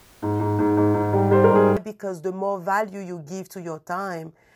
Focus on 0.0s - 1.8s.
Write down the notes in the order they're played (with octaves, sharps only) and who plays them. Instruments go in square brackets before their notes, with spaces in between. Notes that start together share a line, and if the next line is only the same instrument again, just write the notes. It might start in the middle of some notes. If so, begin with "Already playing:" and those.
[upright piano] G#2
G#2
G#2
G#2
G#2
G3
G3 C5
A#4
G#2
G#4